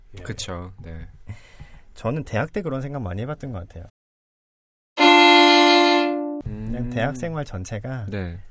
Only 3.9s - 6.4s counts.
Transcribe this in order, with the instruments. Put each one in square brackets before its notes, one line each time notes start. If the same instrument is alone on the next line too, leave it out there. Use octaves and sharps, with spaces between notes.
[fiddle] D4 F4